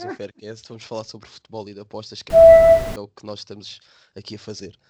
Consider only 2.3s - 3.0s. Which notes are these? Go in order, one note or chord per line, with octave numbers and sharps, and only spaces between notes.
E5